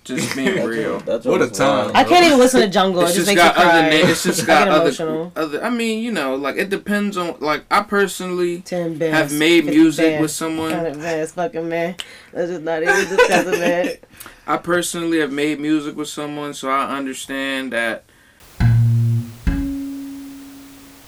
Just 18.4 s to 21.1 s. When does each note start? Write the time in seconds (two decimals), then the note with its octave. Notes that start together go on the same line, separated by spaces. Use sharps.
18.60 A#2
19.47 C#4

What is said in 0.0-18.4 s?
just being That real. joint- that What a was time. wild. I can't even listen to Jungle. It's it just, just makes got me cry. other. Na- it's just got get other, other. I mean, you know, like it depends on. Like I personally have made music with someone. Hundred fucking man. That's just not even discussing, man. I personally have made music with someone, so I understand that